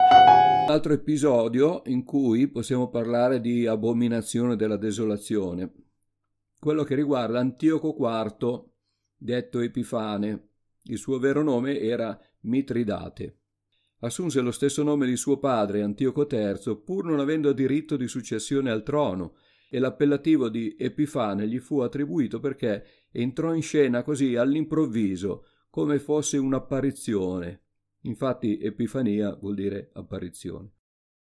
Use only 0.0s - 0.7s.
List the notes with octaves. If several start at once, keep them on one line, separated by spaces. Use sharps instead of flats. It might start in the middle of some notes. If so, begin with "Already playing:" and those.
Already playing: F#5
F#5
G#5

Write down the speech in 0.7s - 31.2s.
altro episodio in cui possiamo parlare di abominazione della desolazione, quello che riguarda Antioco IV, detto Epifane. Il suo vero nome era Mitridate assunse lo stesso nome di suo padre, Antioco III, pur non avendo diritto di successione al trono, e l'appellativo di Epifane gli fu attribuito perché entrò in scena così all'improvviso, come fosse un'apparizione. Infatti Epifania vuol dire apparizione.